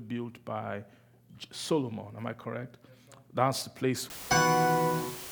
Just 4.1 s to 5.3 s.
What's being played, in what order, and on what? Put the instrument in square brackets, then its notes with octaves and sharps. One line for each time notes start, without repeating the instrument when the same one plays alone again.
[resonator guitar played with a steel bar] B2 [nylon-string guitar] D#3 E3 F4 [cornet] B4 [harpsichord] F#5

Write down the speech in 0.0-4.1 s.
built by Solomon, am I correct? That's the place